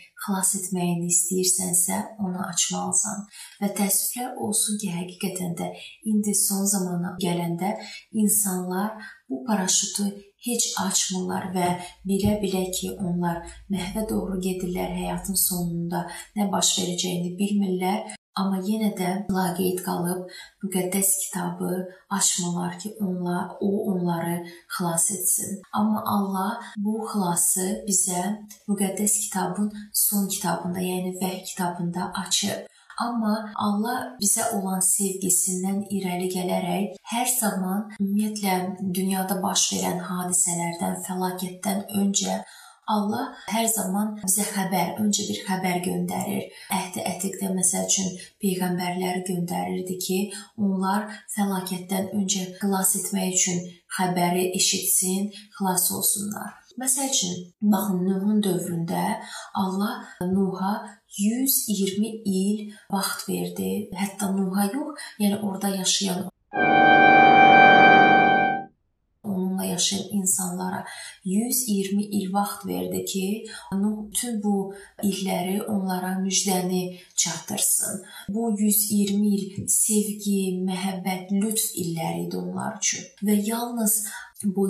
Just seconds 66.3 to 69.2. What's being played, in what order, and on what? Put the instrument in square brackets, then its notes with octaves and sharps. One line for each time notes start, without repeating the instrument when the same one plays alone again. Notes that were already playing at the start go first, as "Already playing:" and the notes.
[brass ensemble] G1 D#2 G#2 G3 F#5 G5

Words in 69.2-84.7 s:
onunla yaşayan insanlara 120 il vaxt verdi ki, Nuh bütün bu illəri onlara müjdəni çatdırsın. Bu 120 il sevgi, məhəbbət, lütf illəri idi onlar üçün. Və yalnız bu